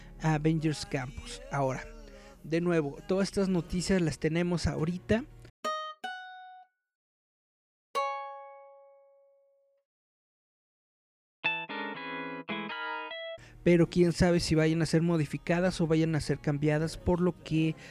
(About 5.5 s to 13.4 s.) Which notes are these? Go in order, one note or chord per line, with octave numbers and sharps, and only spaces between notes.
D#5
F#5
C#5 G#5
E3 A5
G#3 C#4 D4 A4 A#4
E3 C4 C#4 G#4 B4
E3 G#3 A3 E4
D#4 A#4 G#5 B5 F6
E5